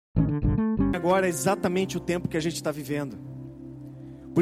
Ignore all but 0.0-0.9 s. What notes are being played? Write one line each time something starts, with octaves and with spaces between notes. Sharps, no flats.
A1 D#3 A3 C#4
D3
F1 A#1 G2 D3
A3
G1 G3 C#4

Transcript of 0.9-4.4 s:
agora é exatamente o tempo que a gente está vivendo. Por